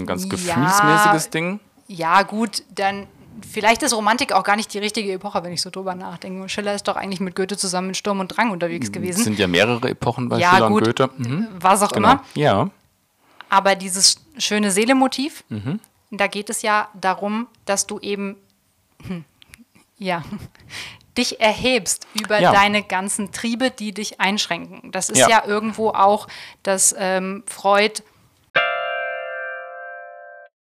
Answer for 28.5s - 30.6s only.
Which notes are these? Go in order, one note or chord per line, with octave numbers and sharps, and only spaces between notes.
C5 D5 E5 F5